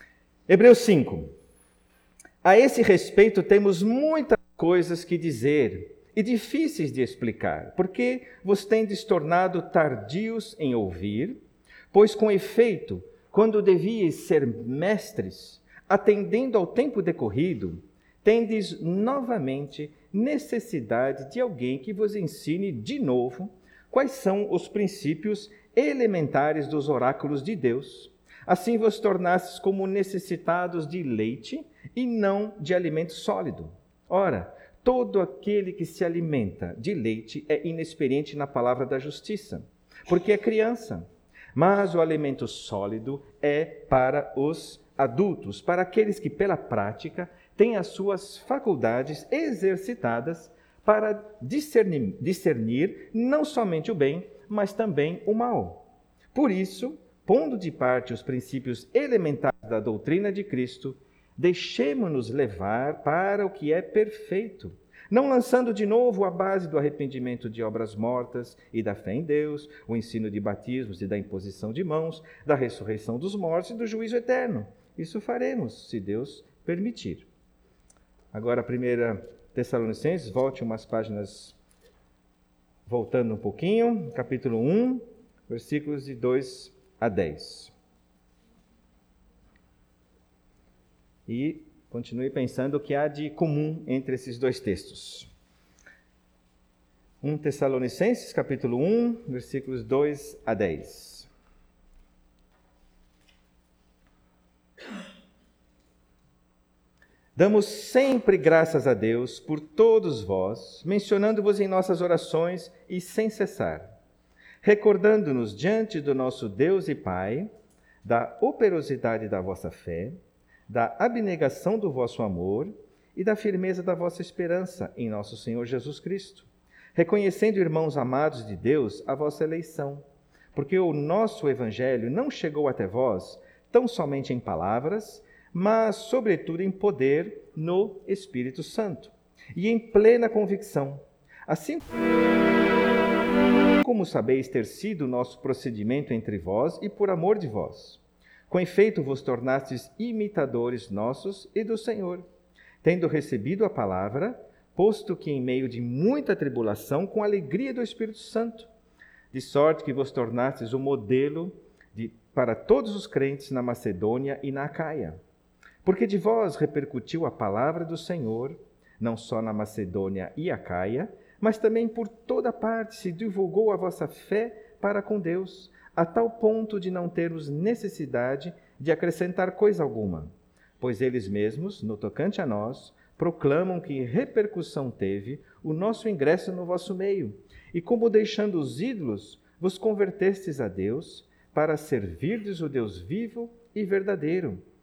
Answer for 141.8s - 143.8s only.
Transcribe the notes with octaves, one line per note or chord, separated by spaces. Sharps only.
E3 G3 A#3 E4 B4
G3 B3 D4